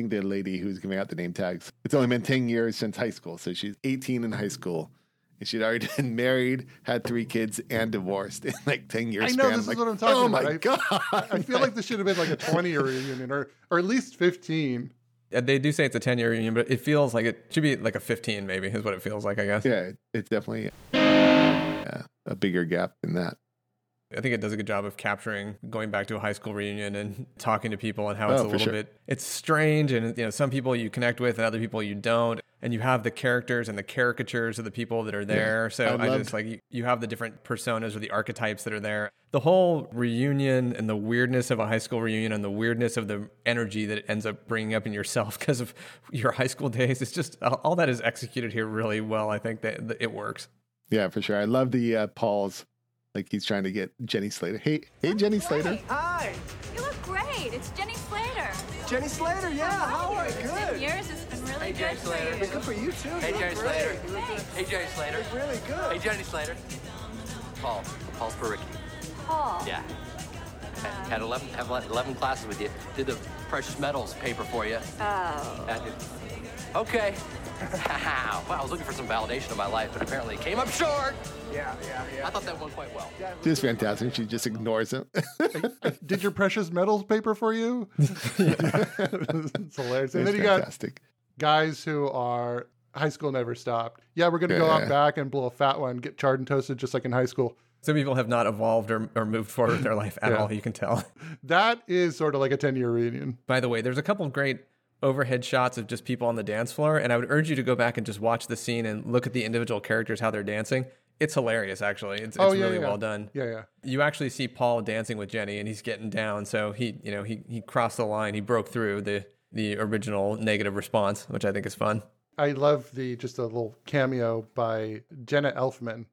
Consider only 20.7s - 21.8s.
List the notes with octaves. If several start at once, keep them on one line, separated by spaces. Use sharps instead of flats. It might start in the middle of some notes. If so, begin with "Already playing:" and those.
C4 D#4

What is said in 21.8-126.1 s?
uh, a bigger gap than that. I think it does a good job of capturing going back to a high school reunion and talking to people and how Oh, it's a little sure. bit it's strange and you know some people you connect with and other people you don't. And you have the characters and the caricatures of the people that are there. So I I, just like you, you have the different personas or the archetypes that are there. The whole reunion and the weirdness of a high school reunion and the weirdness of the energy that it ends up bringing up in yourself because of your high school days. It's just all all that is executed here really well. I think that, that it works. Yeah, for sure. I love the uh, Paul's like he's trying to get Jenny Slater. Hey, hey, Jenny Slater. Hi, You look great. It's Jenny Slater. Jenny Slater. Yeah, how are you? Ten Good. years. It's been really Hey, Jenny good for Slater. you. Good for you too. Hey, You Jenny look great. Slater. You. Hey, Jenny Slater. You look really good. Hey, Jenny Slater. Paul. Paul's for Ricky. Paul. Yeah. Um, had, had 11, have 11 classes with you. Did the precious metals paper for you. Oh. I. Okay. wow, I was looking for some validation of my life, but apparently it came up short. Yeah, yeah, yeah. I thought that went quite well. She's fantastic. She just ignores him. Did your precious metals paper for you? it's hilarious. And It's then you got fantastic. Guys who are high school never stopped. Yeah, we're going to go Yeah. out back and blow a fat one, get charred and toasted just like in high school. Some people have not evolved or, or moved forward in their life at Yeah. all. You can tell. That is sort of like a 10 year reunion. By the way, there's a couple of great overhead shots of just people on the dance floor, and I would urge you to go back and just watch the scene and look at the individual characters how they're dancing. It's hilarious, actually. It's, it's Oh, yeah, really yeah. well done. Yeah, yeah. You actually see Paul dancing with Jenny, and he's getting down. So he, you know, he he crossed the line. He broke through the the original negative response, which I think is fun. I love the just a little cameo by Jenna Elfman.